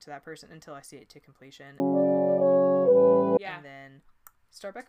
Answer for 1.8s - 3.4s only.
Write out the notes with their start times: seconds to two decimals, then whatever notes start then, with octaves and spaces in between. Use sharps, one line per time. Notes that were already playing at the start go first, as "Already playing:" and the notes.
Already playing: C#3 F#3 C#4
1.95 D5
2.41 C#5
2.87 A2 E3 G3 C#4 B4